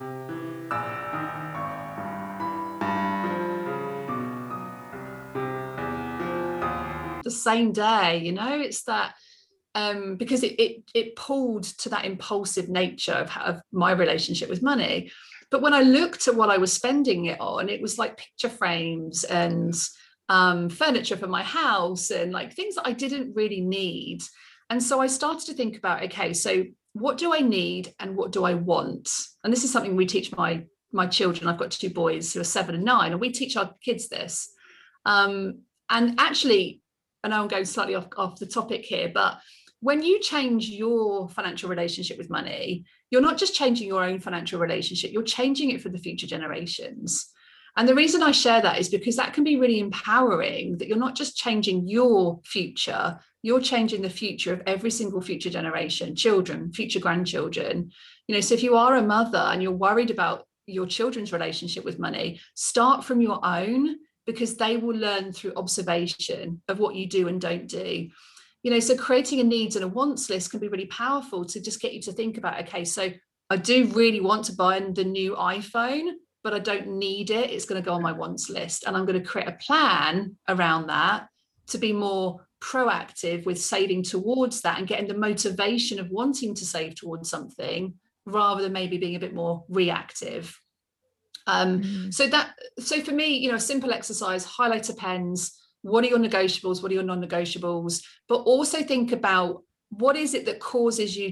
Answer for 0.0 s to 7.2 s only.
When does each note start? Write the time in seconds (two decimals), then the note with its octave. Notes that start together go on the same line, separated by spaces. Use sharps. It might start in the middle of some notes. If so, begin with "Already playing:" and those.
Already playing: C3
0.29 E3
0.71 A#1 E6
1.13 D#3 D#6
1.55 G#1 C#6
1.98 G2
2.40 E3 B5
2.81 G2
3.24 F3
3.66 C#3
4.08 B2 D6
4.50 F#3 D#6
4.92 C2
5.35 C3
5.78 E2
6.20 F3
6.62 D#2 D#6
7.04 E3